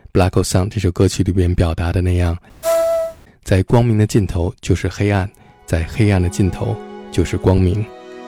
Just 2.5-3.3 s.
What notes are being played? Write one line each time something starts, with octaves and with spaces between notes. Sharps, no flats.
E5